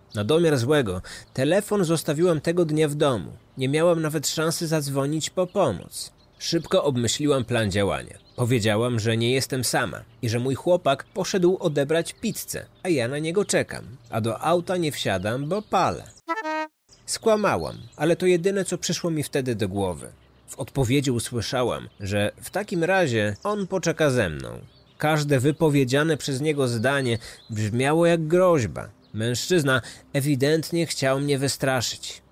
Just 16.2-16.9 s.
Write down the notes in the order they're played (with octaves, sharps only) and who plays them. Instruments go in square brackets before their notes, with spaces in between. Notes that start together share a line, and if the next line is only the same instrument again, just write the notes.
[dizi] E4
A4
D#4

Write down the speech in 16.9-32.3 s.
Skłamałam, ale to jedyne, co przyszło mi wtedy do głowy. W odpowiedzi usłyszałam, że w takim razie on poczeka ze mną. Każde wypowiedziane przez niego zdanie brzmiało jak groźba. Mężczyzna ewidentnie chciał mnie wystraszyć.